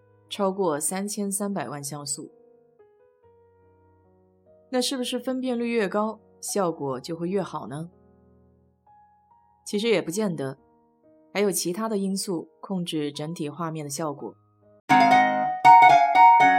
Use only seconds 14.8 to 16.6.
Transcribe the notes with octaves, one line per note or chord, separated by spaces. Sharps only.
D#3 G#3 C4 F#5
F5
D#5 F#5
F#5 A#5
F#5
F5 G#5
F#5 A#5
F#3 C#4 D#5 F#5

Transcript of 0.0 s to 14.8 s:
超过三千三百万像素。那是不是分辨率越高，效果就会越好呢？其实也不见得，还有其他的因素控制整体画面的效果。